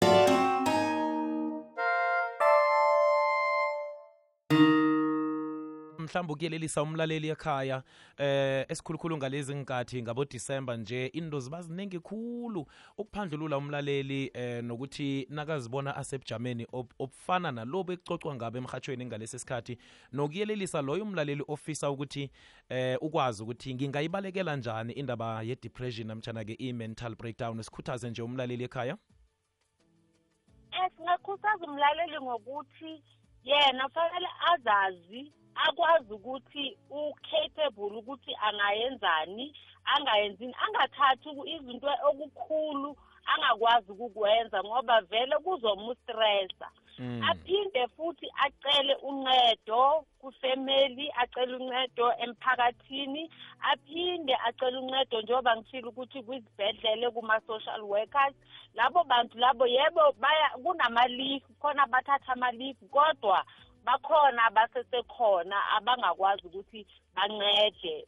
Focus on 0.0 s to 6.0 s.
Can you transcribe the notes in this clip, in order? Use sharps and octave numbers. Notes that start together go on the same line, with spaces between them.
F4 F#4 A4 D5 E5
C4 F#4
D#2 D#4 G#5 A#5
A#4 C5 F5
D5 E5 A5 C6
D#3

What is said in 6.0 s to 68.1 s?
mhlawumbe ukuyelelisa umlaleli ekhaya eh esikhulukhulu ngalezi nkathi ngabo December nje into ziba ziningi khulu ukuphandlulula umlaleli eh nokuthi nakazibona asebujameni ob- obufana nalobo ekucocwa ngabe emhathweni ngalesi sikhathi nokuyelelisa loyo umlaleli ofisa ukuthi eh ukwazi ukuthi ngingayibalekela njani indaba ye depression namtjana ke i mental breakdown sikhuthaze nje umlaleli ekhaya Eh singakhuthaza umlaleli ngokuthi yena fanele azazi akwazi ukuthi u-capable ukuthi angayenzani angayenzini angathathi uku- izinto okukhulu angakwazi ukukwenza ngoba vele kuzomustressa Mm. Aphinde futhi acele uncedo kufamily acele uncedo emphakathini. Aphinde acele uncedo njengoba ngishilo ukuthi kwizibhedlele kuma-social workers. Labo bantu labo yebo baya kunama-leave khona bathatha ama-leave kodwa bakhona abasesekhona abangakwazi ukuthi bancede